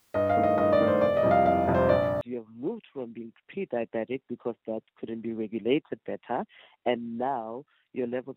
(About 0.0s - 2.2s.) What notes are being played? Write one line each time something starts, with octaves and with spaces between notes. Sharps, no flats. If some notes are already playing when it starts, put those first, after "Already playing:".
G2 D#5
F5
D#3 A3
D#5
G2 D#5
D5
D#3 A3
C5
F1 D5
D#5
F2 C3 G3
F5
F1 F5
F2 C3 G3
C5
A#1 D5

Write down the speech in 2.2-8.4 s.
you have moved from being pre-diabetic because that couldn't be regulated better, and now your levels